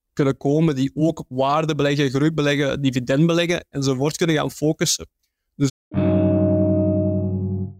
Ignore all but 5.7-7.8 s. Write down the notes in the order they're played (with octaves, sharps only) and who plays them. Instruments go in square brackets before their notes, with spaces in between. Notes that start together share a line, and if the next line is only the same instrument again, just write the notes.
[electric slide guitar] G2 C#3 F#3 [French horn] D#4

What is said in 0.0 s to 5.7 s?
kunnen komen die ook waarde beleggen, groei beleggen, dividend beleggen enzovoort kunnen gaan focussen. Dus